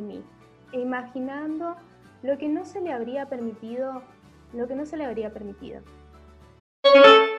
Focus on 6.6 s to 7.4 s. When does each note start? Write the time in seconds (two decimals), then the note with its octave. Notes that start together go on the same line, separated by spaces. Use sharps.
6.85 C#5
6.94 C#4
7.04 A4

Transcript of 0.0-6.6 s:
mí, e imaginando lo que no se le habría permitido, lo que no se le habría permitido